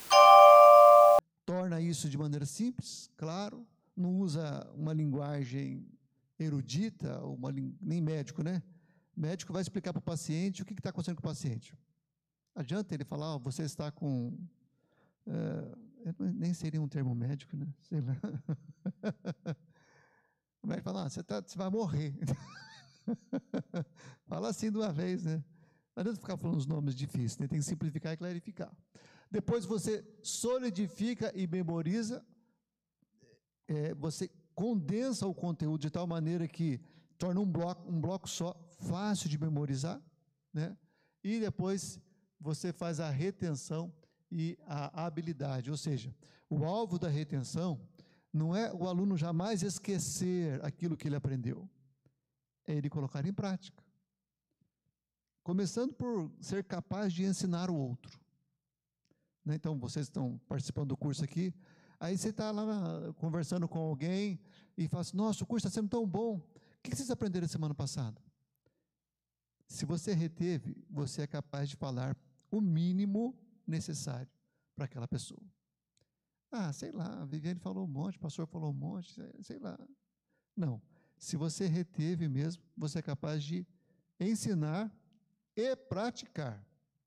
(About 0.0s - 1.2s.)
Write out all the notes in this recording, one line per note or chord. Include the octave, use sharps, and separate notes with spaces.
D5 F5 G5 C6 D6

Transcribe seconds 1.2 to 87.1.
torna isso de maneira simples, claro, não usa uma linguagem erudita, uma, nem médico, né? médico vai explicar para o paciente o que está acontecendo com o paciente. Adianta ele falar, oh, você está com. Uh, nem seria um termo médico, né? Sei lá. O médico fala, ah, você, tá, você vai morrer. fala assim de uma vez, né? Não adianta ficar falando os nomes difíceis, né? tem que simplificar e clarificar. Depois você solidifica e memoriza, é, você condensa o conteúdo de tal maneira que torna um bloco, um bloco só, fácil de memorizar, né? E depois você faz a retenção e a habilidade, ou seja, o alvo da retenção não é o aluno jamais esquecer aquilo que ele aprendeu, é ele colocar em prática. Começando por ser capaz de ensinar o outro. Né? Então, vocês estão participando do curso aqui, aí você está lá conversando com alguém e fala assim: Nossa, o curso está sendo tão bom. O que vocês aprenderam semana passada? Se você reteve, você é capaz de falar o mínimo necessário para aquela pessoa. Ah, sei lá, a Viviane falou um monte, o pastor falou um monte, sei lá. Não. Se você reteve mesmo, você é capaz de ensinar e praticar.